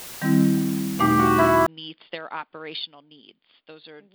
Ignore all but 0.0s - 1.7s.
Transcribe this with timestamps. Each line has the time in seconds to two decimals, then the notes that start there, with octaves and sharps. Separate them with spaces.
0.22 D#3 G3 C4 E4
0.99 E2 B2 A3 D#4 G4
1.19 F#4
1.38 E4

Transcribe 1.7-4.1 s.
meets their operational needs? Those are mm-hmm.